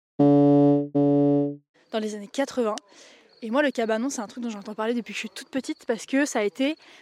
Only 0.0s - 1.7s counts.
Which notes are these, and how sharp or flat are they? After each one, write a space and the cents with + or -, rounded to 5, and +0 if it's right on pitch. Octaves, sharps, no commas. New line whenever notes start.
D3 -40
D3 -45